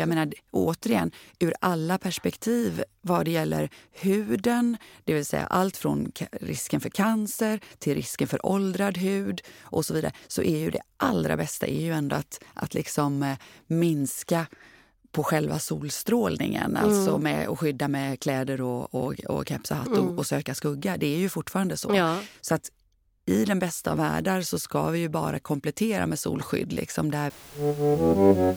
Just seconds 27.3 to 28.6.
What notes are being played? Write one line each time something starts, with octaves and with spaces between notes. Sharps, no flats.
D3
D3
E2 E3
G2 G3
F#2 F#3